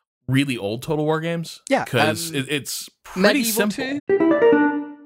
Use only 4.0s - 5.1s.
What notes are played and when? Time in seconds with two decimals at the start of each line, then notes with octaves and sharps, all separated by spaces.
4.09 G4
4.20 E4
4.31 D5
4.42 A#4
4.52 D4